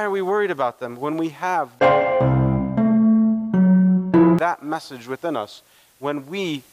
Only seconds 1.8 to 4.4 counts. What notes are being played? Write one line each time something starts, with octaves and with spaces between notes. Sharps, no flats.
C5 D5 F5 G5 A5 C6
C2
A3
F#3
F3 E4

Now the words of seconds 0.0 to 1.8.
are we worried about them when we have